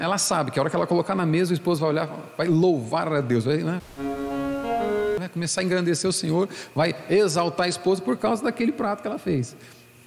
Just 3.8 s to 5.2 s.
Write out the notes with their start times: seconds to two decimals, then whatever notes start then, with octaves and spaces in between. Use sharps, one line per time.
3.98 C#3
4.14 C#3
4.30 C#4
4.63 A#3
4.79 G#3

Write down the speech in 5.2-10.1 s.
vai começar a engrandecer o Senhor, vai exaltar a esposa por causa daquele prato que ela fez.